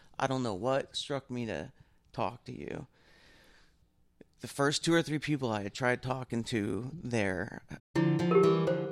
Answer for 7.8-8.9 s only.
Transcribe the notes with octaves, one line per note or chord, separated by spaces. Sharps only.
D3 F3 E4
D3 F3
G4 A#4
E3 G3
D3 F3 C5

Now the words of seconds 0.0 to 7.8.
I don't know what struck me to talk to you. The first two or three people I had tried talking to there,